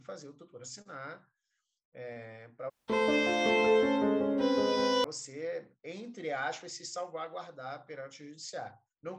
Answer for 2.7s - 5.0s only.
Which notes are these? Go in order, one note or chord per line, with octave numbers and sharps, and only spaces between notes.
A3 C5
D4
F4
A3
A4
C#4
G#3
C#4
C4 B4
G#3
C4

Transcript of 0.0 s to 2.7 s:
que fazer o tutor assinar é, para